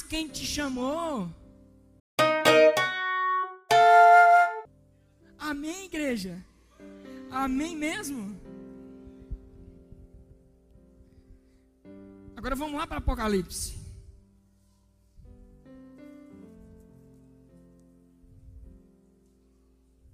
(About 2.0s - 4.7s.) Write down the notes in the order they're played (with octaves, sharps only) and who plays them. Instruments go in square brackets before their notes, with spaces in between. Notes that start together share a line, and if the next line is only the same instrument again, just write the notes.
[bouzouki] D#4
D#4 A#4 D#5
F#4
[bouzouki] A4 [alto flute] F5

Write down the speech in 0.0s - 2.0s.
quem te chamou.